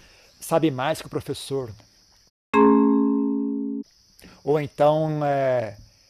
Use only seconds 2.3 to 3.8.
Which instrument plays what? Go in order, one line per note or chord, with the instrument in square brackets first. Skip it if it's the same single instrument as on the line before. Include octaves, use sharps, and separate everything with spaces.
[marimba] A3 C#4 G#4 A#5 C6